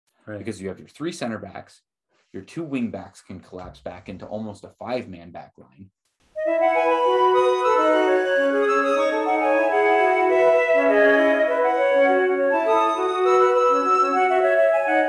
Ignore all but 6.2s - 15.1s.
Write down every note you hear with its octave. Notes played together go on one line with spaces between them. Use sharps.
D#5
E4 E5
E4 F#5
B4 G#5
B4 B5
F#4
F#4
B4 D#6
B4
A4 E6
D#4 F#6
F#4 F#6
C#5
C#5
C#4
G#4 F#6
D#6
C#4 E6
C#5 D#6
D#4 C#6
A4
D#4 F#5
C#5 G#5
E4
G#4 F#5
E4
F#4
F#4
B4 E5
B4
B4
C#4
G#4 D#5
C#4
E4
E4
B4 E5
B4 F#5
C#5
C#4
F#4
C#4
C#5
E4 A5
A4 D#6
E4
F#4
F#4
B4 E6
B4 F#6
B4 E6
C#4
F#4
C#4
F#4 F#5
F#4 E5
C#5 E5
C#5 E5
C#5 G#5
D#4 F#5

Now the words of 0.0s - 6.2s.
right. because you have your three center backs your two wing backs can collapse back into almost a five man back line